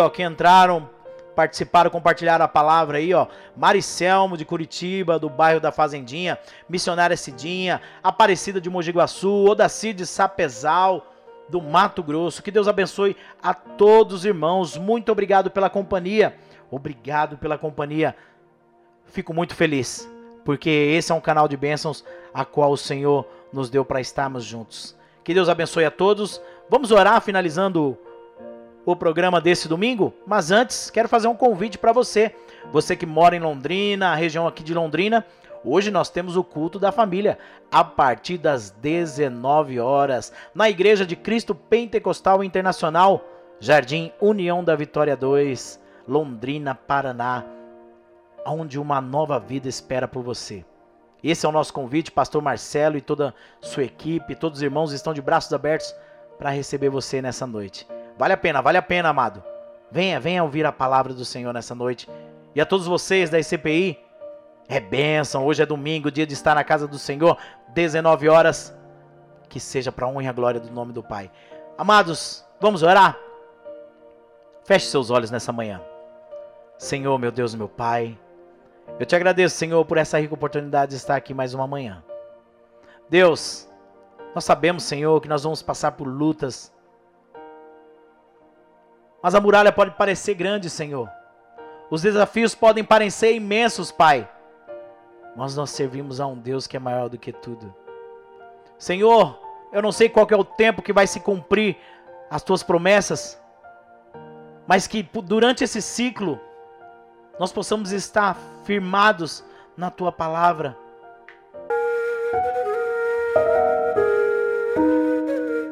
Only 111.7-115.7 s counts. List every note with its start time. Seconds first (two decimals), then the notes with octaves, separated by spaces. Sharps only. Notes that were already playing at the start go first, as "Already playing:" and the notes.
Already playing: A#4 G#5
112.33 F#5
112.43 B4
112.54 B4
112.64 G#4
112.74 A#4
113.36 D#5
113.46 E5
113.55 F#5
113.96 G#4 A#4
114.76 D#4 B4
115.27 C#5
115.37 B4
115.48 A#4